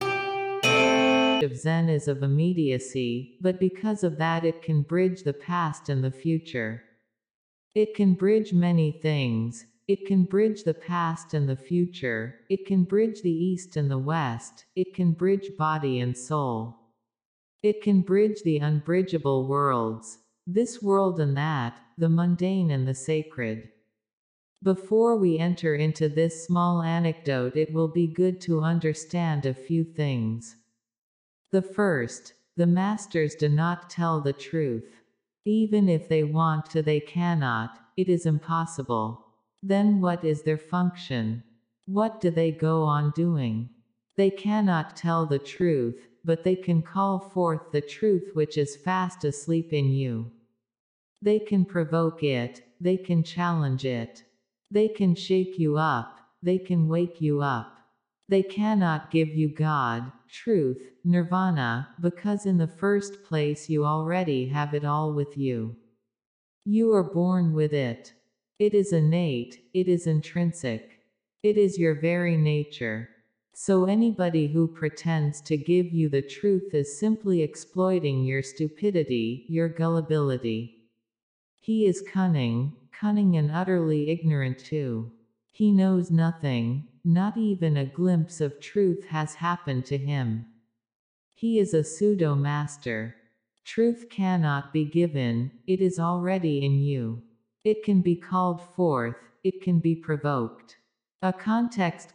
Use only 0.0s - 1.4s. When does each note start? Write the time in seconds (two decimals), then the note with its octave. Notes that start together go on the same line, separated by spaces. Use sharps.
0.01 G4
0.63 A3 C4 D#7 F#7